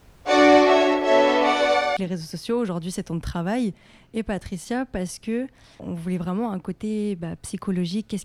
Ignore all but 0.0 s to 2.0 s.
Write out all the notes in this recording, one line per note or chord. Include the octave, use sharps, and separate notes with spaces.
D4 F#4 A4 D5 F#5
C#5 E5
B3 D4 F#4 A4 C#5 E5
D5 F#5